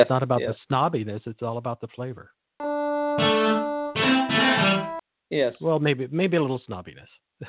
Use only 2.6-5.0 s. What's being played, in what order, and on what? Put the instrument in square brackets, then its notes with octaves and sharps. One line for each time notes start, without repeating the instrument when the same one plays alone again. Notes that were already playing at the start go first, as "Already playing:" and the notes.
Already playing: [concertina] D4
[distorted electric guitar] A3
A3
[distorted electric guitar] C4 [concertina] E4
[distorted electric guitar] A3
C4
A3
G3